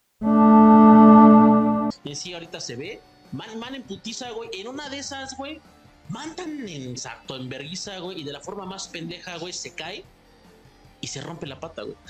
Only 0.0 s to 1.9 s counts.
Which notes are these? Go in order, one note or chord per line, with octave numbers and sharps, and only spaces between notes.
A3 D4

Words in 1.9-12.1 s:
En sí, ahorita se ve. Man, man en putiza, güey. En una de esas, güey, mandan en exacto, en verguiza, güey. Y de la forma más pendeja, güey, se cae y se rompe la pata, güey.